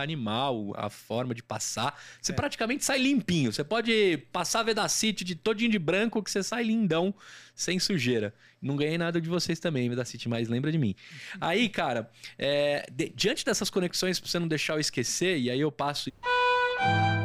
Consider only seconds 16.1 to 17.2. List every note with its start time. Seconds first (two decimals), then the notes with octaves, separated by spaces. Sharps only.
16.25 B4
16.80 G#2 E3 G5